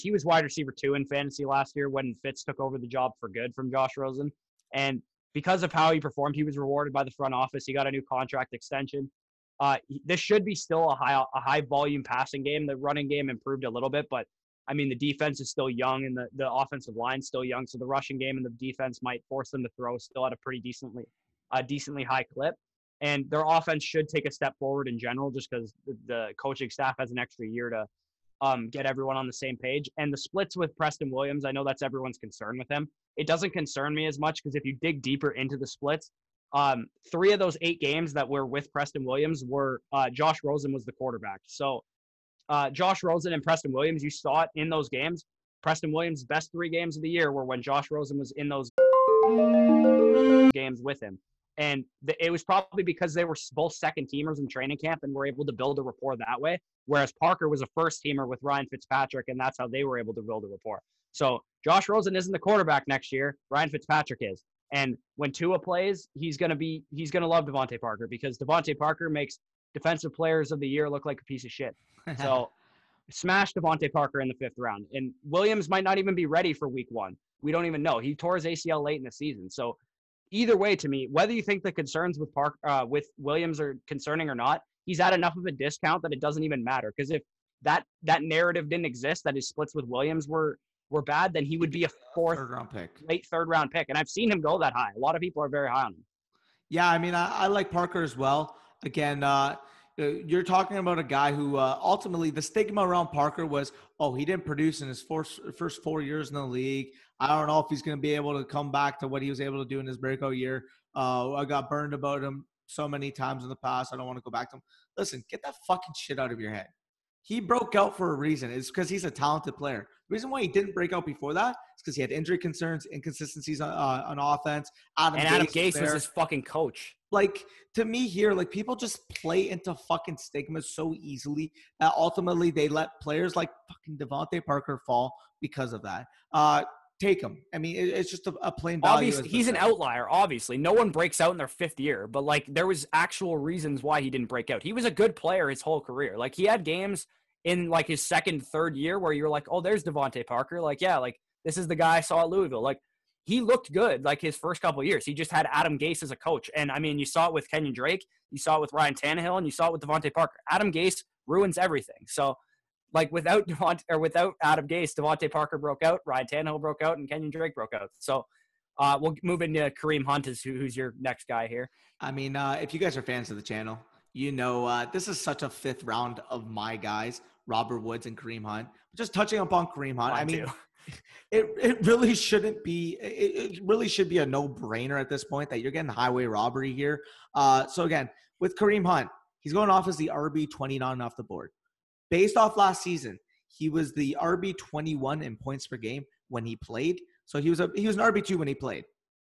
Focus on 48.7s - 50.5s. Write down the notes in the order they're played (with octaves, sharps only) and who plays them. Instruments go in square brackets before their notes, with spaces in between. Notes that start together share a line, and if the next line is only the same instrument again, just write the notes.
[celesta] C5
C6
A4
[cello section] A#3 [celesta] G5
[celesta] D#5
D#5
D#4
C5
A4
[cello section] C4 [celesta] C5
[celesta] C5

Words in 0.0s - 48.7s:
He was wide receiver two in fantasy last year when Fitz took over the job for good from Josh Rosen. And because of how he performed, he was rewarded by the front office. He got a new contract extension. Uh, this should be still a high a high volume passing game. The running game improved a little bit, but I mean the defense is still young and the the offensive line still young, so the rushing game and the defense might force them to throw still at a pretty decently a decently high clip. And their offense should take a step forward in general, just because the, the coaching staff has an extra year to um, get everyone on the same page. And the splits with Preston Williams, I know that's everyone's concern with him. It doesn't concern me as much because if you dig deeper into the splits, um, three of those eight games that were with Preston Williams were uh, Josh Rosen was the quarterback. So uh, Josh Rosen and Preston Williams, you saw it in those games. Preston Williams' best three games of the year were when Josh Rosen was in those